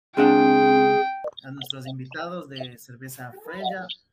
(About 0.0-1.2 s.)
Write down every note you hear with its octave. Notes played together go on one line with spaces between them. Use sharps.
C#2 C4 D4 G#4 F#5 G5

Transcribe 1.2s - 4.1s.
a nuestros invitados de Cerveza Freya.